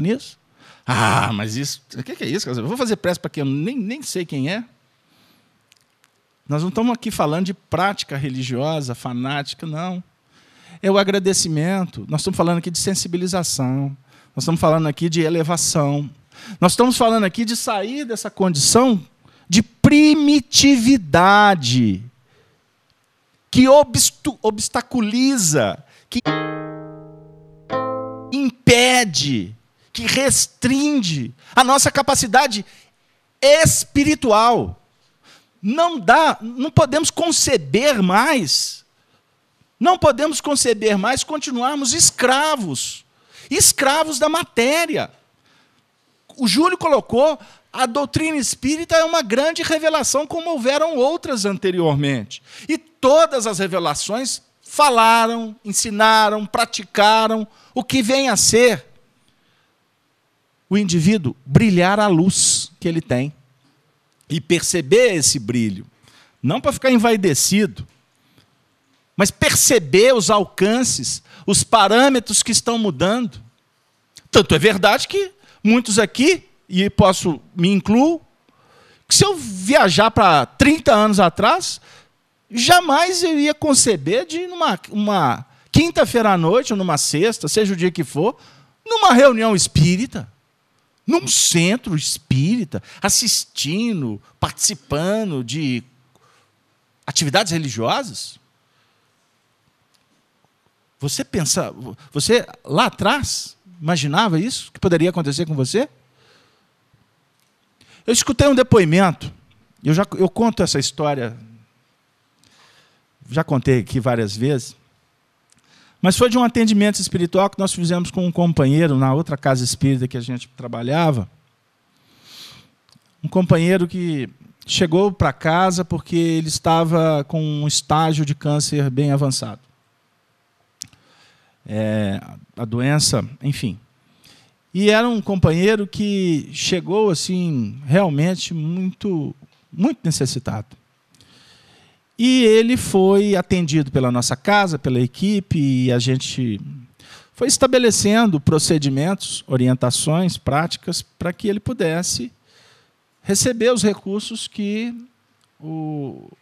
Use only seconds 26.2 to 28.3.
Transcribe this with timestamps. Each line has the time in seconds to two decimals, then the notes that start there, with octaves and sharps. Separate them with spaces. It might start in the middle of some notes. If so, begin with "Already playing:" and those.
26.25 D#3 D#4 G#4 A4 D#5
27.70 A2 C4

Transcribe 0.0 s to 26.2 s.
nisso? Ah, mas isso. O que é isso? Eu vou fazer pressa para quem eu nem, nem sei quem é. Nós não estamos aqui falando de prática religiosa, fanática, não. É o agradecimento. Nós estamos falando aqui de sensibilização. Nós estamos falando aqui de elevação. Nós estamos falando aqui de sair dessa condição de primitividade que obstaculiza, que